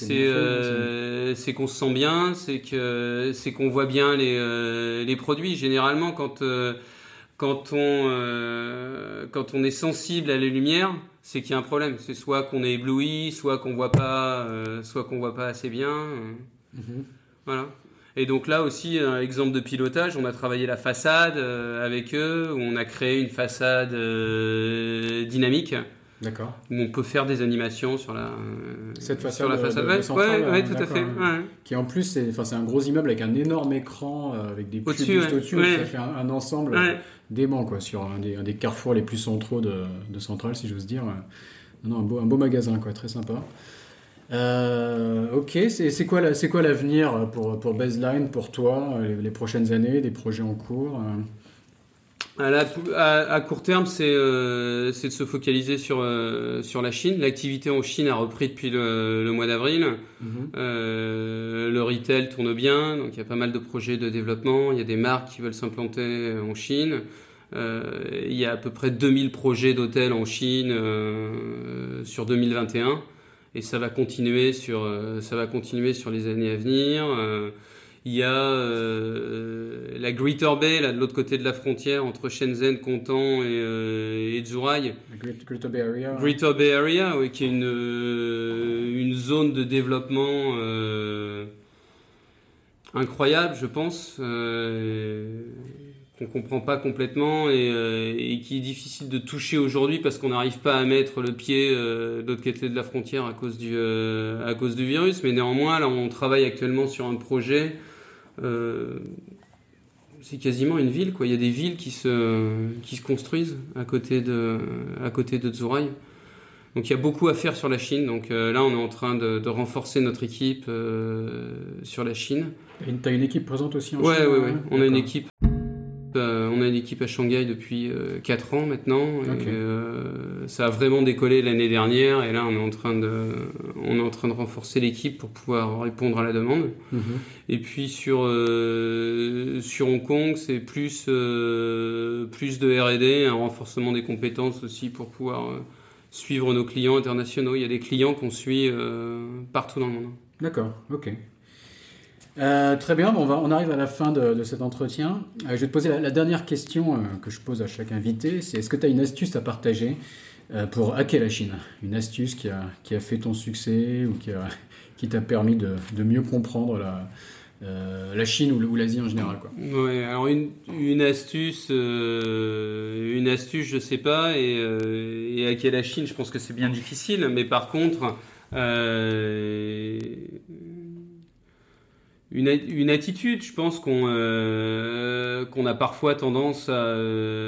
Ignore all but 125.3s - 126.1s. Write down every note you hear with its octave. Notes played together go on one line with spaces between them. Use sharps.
C#3 A#3